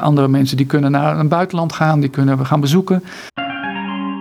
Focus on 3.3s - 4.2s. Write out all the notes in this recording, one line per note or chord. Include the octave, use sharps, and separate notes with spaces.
C#4 F5
G5
G3 G#5
A#5
C#4 C6